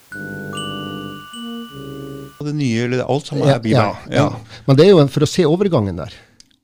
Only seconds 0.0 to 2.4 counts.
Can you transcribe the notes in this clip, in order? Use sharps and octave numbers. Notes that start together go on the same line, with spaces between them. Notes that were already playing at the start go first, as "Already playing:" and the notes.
G#1 G2 D3 F#6
D6 F7 F#7
A#3 F#7
C2 C#3